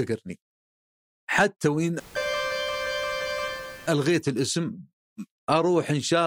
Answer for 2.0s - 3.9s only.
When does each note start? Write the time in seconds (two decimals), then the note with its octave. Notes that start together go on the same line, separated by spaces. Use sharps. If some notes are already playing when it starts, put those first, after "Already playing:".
2.15 C5 D5 G6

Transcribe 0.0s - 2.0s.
قرني. حتى وإن